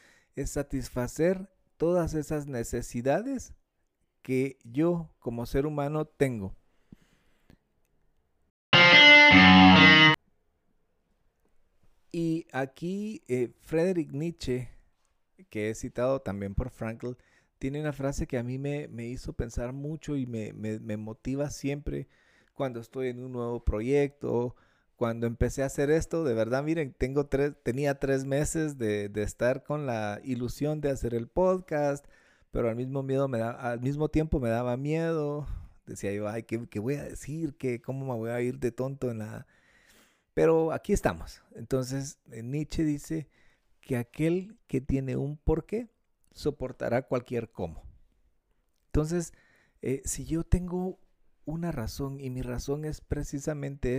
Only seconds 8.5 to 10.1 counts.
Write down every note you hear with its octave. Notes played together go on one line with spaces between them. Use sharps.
F3
D4
F#2
D#3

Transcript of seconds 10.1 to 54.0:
Y aquí eh, Friedrich Nietzsche, que he citado también por Frankl, tiene una frase que a mí me, hizo pensar mucho y me, motiva siempre cuando estoy en un nuevo proyecto, cuando empecé a hacer esto, de verdad, miren, tengo tres, tenía tres meses de, estar con la ilusión de hacer el podcast, pero al mismo, miedo me da, al mismo tiempo me daba miedo. Decía yo, ay, ¿qué, ¿qué, voy a decir? ¿Qué, ¿Cómo me voy a ir de tonto en la...? Pero aquí estamos. Entonces, Nietzsche dice que aquel que tiene un porqué soportará cualquier cómo. Entonces, eh, si yo tengo una razón y mi razón es precisamente